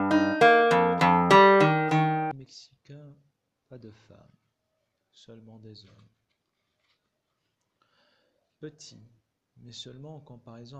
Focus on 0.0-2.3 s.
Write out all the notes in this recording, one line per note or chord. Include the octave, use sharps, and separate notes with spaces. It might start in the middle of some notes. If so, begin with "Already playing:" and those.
Already playing: G2
D#4
A#3
F2
F2
G3
D#3
D#3